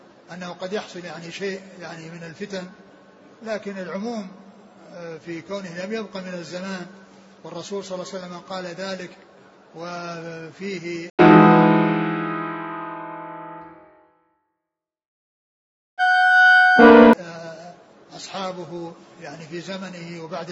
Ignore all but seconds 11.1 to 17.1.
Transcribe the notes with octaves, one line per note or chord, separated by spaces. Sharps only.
E3 F3 G#3 D#4 F#4
F#5 G6
A3 A#3 D4 B4 C5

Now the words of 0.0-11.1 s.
أنه قد يحصل يعني شيء يعني من الفتن لكن العموم آه، في كونه لم يبق من الزمان والرسول صلى الله عليه وسلم قال ذلك وفيه